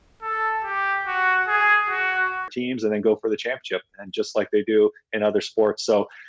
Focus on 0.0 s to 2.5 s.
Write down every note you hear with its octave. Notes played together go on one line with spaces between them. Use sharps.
A4
G4
F#4
G#4
F#4